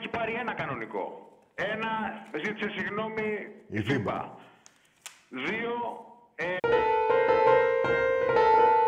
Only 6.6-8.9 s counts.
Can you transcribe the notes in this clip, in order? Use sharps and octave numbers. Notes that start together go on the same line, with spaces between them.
A#4
A4 B4
A#4 C5
A4 B4
A#4 C5
A#4 C5
B4
A#4
A4 B4
A#4
A4 B4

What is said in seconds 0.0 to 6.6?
έχει πάρει ένα κανονικό. Ένα ζήτησε συγγνώμη Η η FIBA. FIBA. Δύο ε,